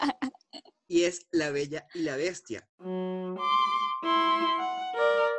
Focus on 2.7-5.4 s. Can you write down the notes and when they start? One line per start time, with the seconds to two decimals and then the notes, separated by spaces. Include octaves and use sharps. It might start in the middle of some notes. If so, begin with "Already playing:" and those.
2.82 F#3
3.39 C6 D6
4.04 E4 C6
4.59 F#5
4.95 A#4 D5